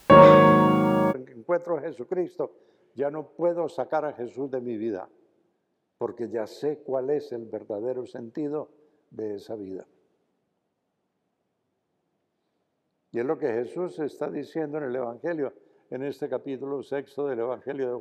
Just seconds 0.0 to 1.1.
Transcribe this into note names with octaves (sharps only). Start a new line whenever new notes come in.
G#2 D#3 F#3 A#3 C#5